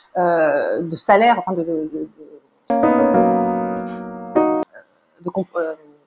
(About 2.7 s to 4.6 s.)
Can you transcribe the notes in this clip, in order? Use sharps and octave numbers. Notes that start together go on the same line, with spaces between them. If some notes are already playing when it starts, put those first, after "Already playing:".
Already playing: A#3 C#4
B3 D#4
A#3 C#4
F#3 A#3
D#4 F#4